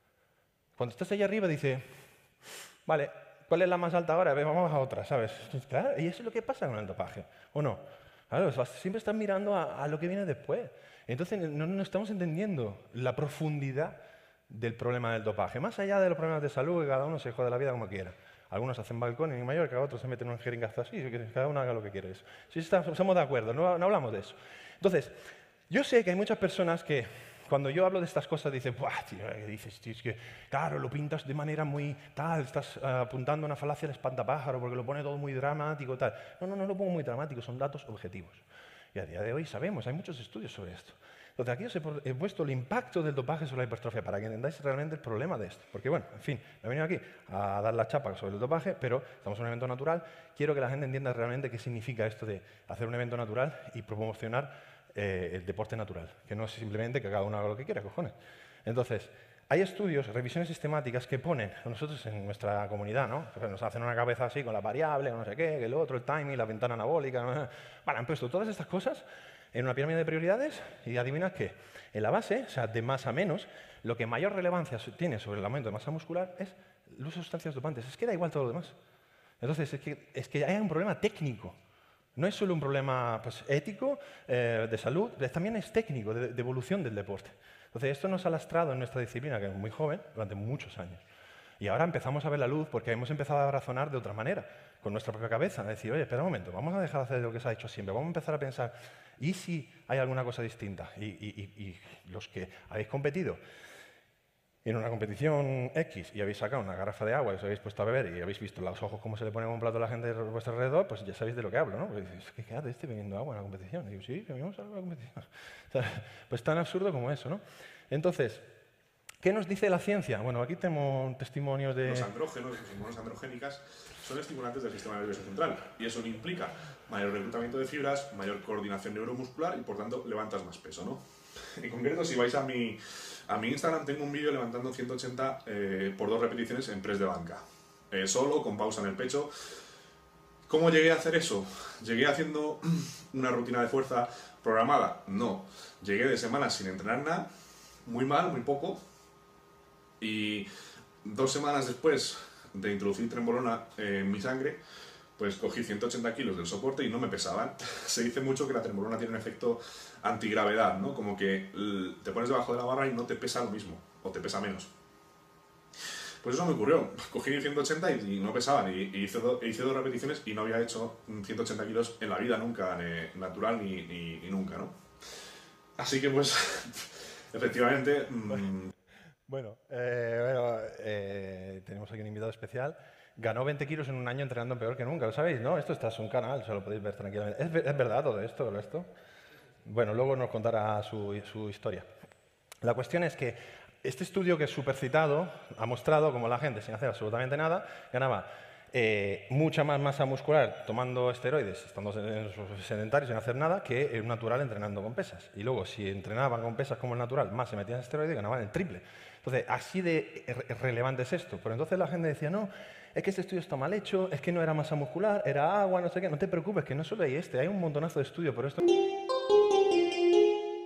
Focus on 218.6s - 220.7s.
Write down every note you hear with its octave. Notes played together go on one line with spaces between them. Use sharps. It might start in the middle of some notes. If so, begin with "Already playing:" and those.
Already playing: F4
G4
C5
G#4
G4
F4
F4
G#4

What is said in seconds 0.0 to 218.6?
Cuando estás allá arriba, dice, vale, ¿cuál es la más alta ahora? Vamos a otra, ¿sabes? Claro, y eso es lo que pasa con el dopaje, ¿o no? Siempre estás mirando a, lo que viene después. Entonces no, no, estamos entendiendo la profundidad del problema del dopaje, más allá de los problemas de salud, que cada uno se jode la vida como quiera. Algunos hacen balcón en Mallorca, otros se meten un jeringazo así, cada uno haga lo que quiere. Sí, estamos de acuerdo, no, hablamos de eso. Entonces, yo sé que hay muchas personas que cuando yo hablo de estas cosas dicen, ¡buah, tío! ¿qué dices? Tío, es que, claro, lo pintas de manera muy tal, estás uh, apuntando una falacia al espantapájaro porque lo pone todo muy dramático tal. No, no, no lo pongo muy dramático, son datos objetivos. Y a día de hoy sabemos, hay muchos estudios sobre esto. Entonces, aquí os he puesto el impacto del dopaje sobre la hipertrofia para que entendáis realmente el problema de esto. Porque, bueno, en fin, me he venido aquí a dar la chapa sobre el dopaje, pero estamos en un evento natural. Quiero que la gente entienda realmente qué significa esto de hacer un evento natural y promocionar eh, el deporte natural, que no es simplemente que cada uno haga lo que quiera, cojones. Entonces, hay estudios, revisiones sistemáticas que ponen nosotros en nuestra comunidad, ¿no? Nos hacen una cabeza así con la variable, no sé qué, el otro, el timing, la ventana anabólica. ¿no? Han puesto todas estas cosas en una pirámide de prioridades y adivinad qué. En la base, o sea, de más a menos, lo que mayor relevancia tiene sobre el aumento de masa muscular es el uso de sustancias dopantes. Es que da igual todo lo demás. Entonces, es que, es que hay un problema técnico. No es solo un problema pues, ético, eh, de salud, también es técnico, de, de evolución del deporte. Entonces, esto nos ha lastrado en nuestra disciplina, que es muy joven, durante muchos años. Y ahora empezamos a ver la luz porque hemos empezado a razonar de otra manera, con nuestra propia cabeza, a decir, oye, espera un momento, vamos a dejar de hacer lo que se ha hecho siempre, vamos a empezar a pensar, ¿y si hay alguna cosa distinta? Y, los que habéis competido en una competición X y habéis sacado una garrafa de agua y os habéis puesto a beber y habéis visto los ojos cómo se le pone un plato a la gente de vuestro alrededor, pues ya sabéis de lo que hablo, ¿no? Pues ¿qué hace este bebiendo agua en la competición? Y digo, sí, bebimos agua en la competición. pues tan absurdo como eso, ¿no? Entonces, ¿Qué nos dice la ciencia? Bueno, aquí tenemos testimonios de... Los andrógenos, las hormonas androgénicas, son estimulantes del sistema nervioso central y eso implica mayor reclutamiento de fibras, mayor coordinación neuromuscular y por tanto levantas más peso, ¿no? En concreto, si vais a mi, a mi Instagram, tengo un vídeo levantando 180 eh, por dos repeticiones en press de banca. Eh, solo, con pausa en el pecho. ¿Cómo llegué a hacer eso? ¿Llegué haciendo una rutina de fuerza programada? No. Llegué de semanas sin entrenar nada, muy mal, muy poco. Y dos semanas después de introducir trembolona en mi sangre, pues cogí 180 kilos del soporte y no me pesaban. Se dice mucho que la trembolona tiene un efecto antigravedad, ¿no? Como que te pones debajo de la barra y no te pesa lo mismo, o te pesa menos. Pues eso me ocurrió. Cogí 180 y, no pesaban. Y, hice, hice, dos repeticiones y no había hecho 180 kilos en la vida nunca, natural ni, nunca, ¿no? Así que pues, efectivamente... Mm, bueno, eh, bueno eh, tenemos aquí un invitado especial. Ganó 20 kilos en un año entrenando peor que nunca, ¿lo sabéis? No, esto está en un canal, se lo podéis ver tranquilamente. ¿Es, verdad todo esto, todo esto? Bueno, luego nos contará su, su historia. La cuestión es que este estudio que es súper citado ha mostrado cómo la gente, sin hacer absolutamente nada, ganaba eh, mucha más masa muscular tomando esteroides, estando sedentarios sin hacer nada, que un natural entrenando con pesas. Y luego, si entrenaban con pesas como el natural, más se metían esteroides, ganaban el triple. Entonces, así de relevante es esto. Pero entonces la gente decía, no, es que este estudio está mal hecho, es que no era masa muscular, era agua, no sé qué. No te preocupes, que no solo hay este, hay un montonazo de estudios, pero esto